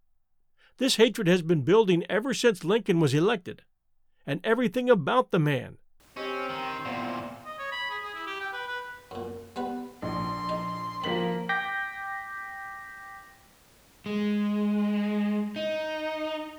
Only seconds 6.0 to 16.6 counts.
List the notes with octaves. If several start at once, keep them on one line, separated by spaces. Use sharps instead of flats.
C4 C#4 G4 D#5
D#3
E2 A#2 B3 C5 D5
D#5
C#5
B5
G#4
G#4
E4
G4
G5
B4
B4
F#2 A#2
G3 B3 B4
A#1 C6
D#4 D#5
D#3 F3 A#3 B6 F#7
G5 D6 G6 A#6 B6
G#3
D#4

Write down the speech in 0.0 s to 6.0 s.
This hatred has been building ever since Lincoln was elected, and everything about the man,